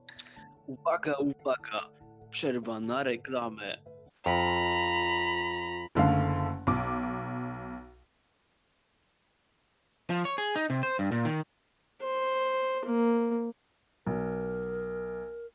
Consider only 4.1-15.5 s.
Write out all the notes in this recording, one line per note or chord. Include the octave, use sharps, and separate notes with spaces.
F2 F4 A#5 B5
F#1 D3 A3 F5
B1 D6
F3
C#5
G#4
D#4
C3
C5
G2
A#2
D#3
C5
A#3
B1 A#4